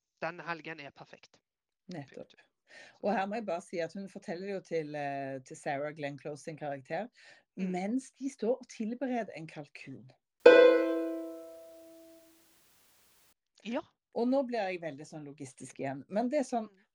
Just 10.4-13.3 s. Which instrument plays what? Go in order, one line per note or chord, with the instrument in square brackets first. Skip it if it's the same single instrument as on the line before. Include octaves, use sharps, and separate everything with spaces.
[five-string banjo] E4 B4 C5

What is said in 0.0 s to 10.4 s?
Denne helgen er perfekt. Nettopp. Og her må jeg bare si at hun forteller jo til, eh, til Sarah Glenn Close sin karakter Mm. mens de står og tilbereder en kalkun.